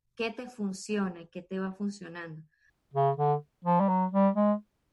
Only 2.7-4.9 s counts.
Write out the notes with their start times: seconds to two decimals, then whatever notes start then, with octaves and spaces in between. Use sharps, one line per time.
2.94 C#3
3.17 D3
3.64 F3
3.80 G3
3.89 F#3
4.12 G3
4.36 G#3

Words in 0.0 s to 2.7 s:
qué te funciona y qué te va funcionando.